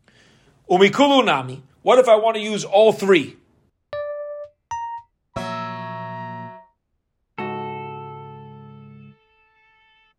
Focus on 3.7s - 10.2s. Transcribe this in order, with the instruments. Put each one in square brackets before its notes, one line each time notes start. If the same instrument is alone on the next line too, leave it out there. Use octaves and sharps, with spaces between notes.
[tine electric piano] D5
A#5
[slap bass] A#2 F3 A#3 [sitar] F#3 E5 [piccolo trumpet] A#5
[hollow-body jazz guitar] C#2 G#2 F#4 [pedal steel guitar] A4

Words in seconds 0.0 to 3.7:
Umikulu nami. What if I want to use all three?